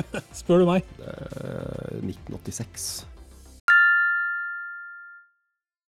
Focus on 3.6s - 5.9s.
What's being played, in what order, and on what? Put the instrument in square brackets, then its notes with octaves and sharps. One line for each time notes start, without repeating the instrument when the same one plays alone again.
[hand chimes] F6 A6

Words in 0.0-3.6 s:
spør du meg. Eh, 1986.